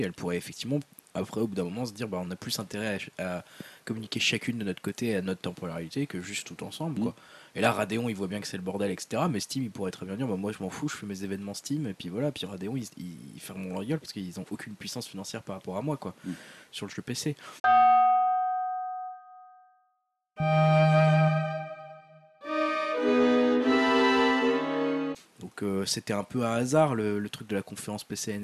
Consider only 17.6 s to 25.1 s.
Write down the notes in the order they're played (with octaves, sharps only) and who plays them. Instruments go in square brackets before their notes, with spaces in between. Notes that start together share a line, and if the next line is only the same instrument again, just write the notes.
[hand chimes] F#5 D#6 G6
[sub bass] D#3 [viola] D#5 G5
[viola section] D#4 D5 D#5
B3 D#4 G#4 B4
C4 G4 A#4 E5 A5 B5
D#3 C#4